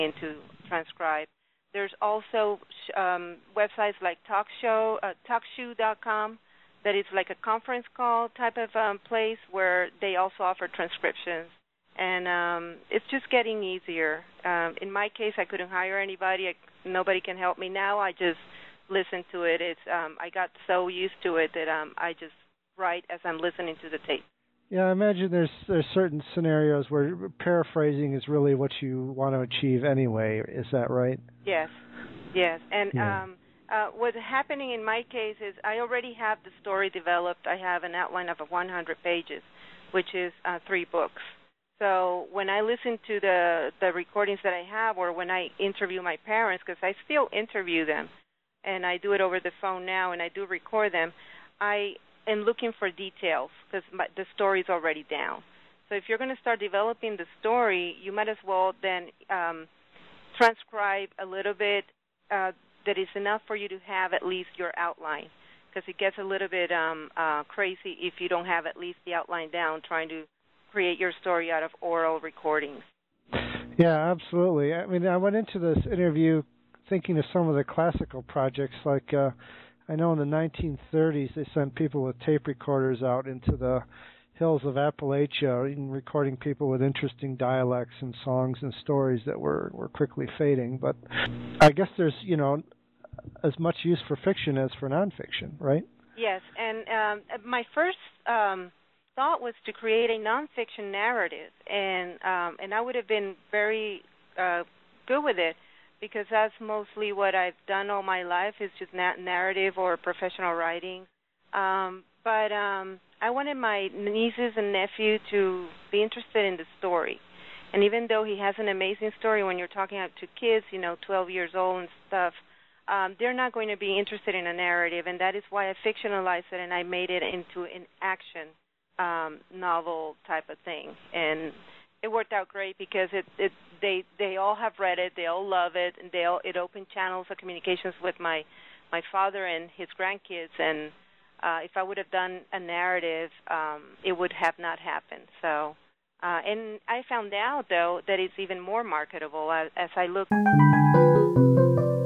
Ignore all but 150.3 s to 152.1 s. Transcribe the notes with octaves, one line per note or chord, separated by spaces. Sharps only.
G#3 G#5
G5
D3
B5
D3 G#5
F3 B4
F3 G#4
C3 B4
F3 C5
C3 D5